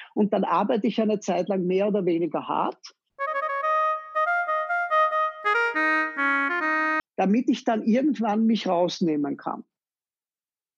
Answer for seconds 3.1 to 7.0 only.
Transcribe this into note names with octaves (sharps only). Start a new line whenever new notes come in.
C#5
D#5
C#5
D#5
C#5
D#5
D#5
F5
D#5
F5
D#5
D#5
G#4
A#4
D#4
C#4
F4
D#4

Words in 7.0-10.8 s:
damit ich dann irgendwann mich rausnehmen kann.